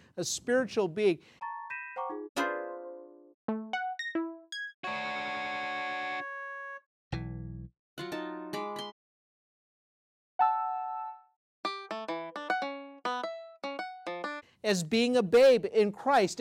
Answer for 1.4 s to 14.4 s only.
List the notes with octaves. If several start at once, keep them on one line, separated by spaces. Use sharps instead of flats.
A5 A#5 C#6 A6
B5 G6 A#6 B6 D#7 E7
C5 F#5 G5 A#5 C#6 D6
D#4 F4 G#4
D4 F4 G#4 B4 C5
A3
F#5
A#6
E4
G#6
D4 F#4 C#5
B1 E3
F#3 F4 F#5
D#4 A5
G#3 B5 D6
B5 C6
F#5 A5 E6
G4
A3
E3
D4
F#5
C#4
B3
E5
C#4
F#5
F3
D4